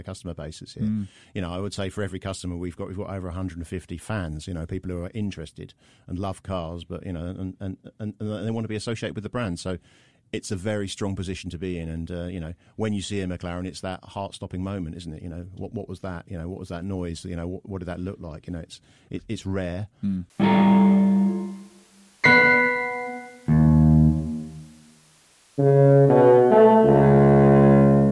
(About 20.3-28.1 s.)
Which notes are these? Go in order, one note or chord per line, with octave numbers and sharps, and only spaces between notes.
G3 E4 F4 A4 A#5
B3 B6 C7
D#2
C#3
B2
A3
C#2